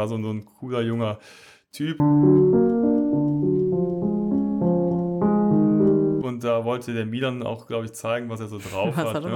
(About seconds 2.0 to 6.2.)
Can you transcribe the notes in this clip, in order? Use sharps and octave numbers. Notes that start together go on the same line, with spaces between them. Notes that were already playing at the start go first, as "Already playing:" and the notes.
Already playing: D3
F#3
A#3
D4
D3
F#3
F3
G#3
C#4
F3
F3
G#3
D#3
G3